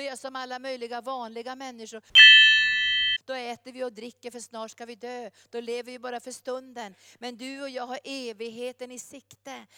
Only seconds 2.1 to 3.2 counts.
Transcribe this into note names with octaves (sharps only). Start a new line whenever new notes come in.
A6 B6 E7 G7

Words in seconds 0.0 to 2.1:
är jag som alla möjliga vanliga människor.